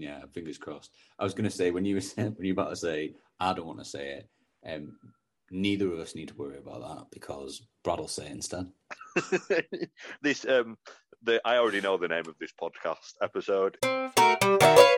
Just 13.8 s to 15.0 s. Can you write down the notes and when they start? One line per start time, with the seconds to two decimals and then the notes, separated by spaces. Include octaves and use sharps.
13.83 C4
14.17 A3 F#4 A#4
14.41 G3
14.61 D#3 F#4 D5 E5
14.76 B4 C#5 D#5 F5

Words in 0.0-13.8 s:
Yeah, fingers crossed. I was going to say when you were when you were about to say, I don't want to say it. Um, neither of us need to worry about that because Brad will say it instead. this, um, the I already know the name of this podcast episode.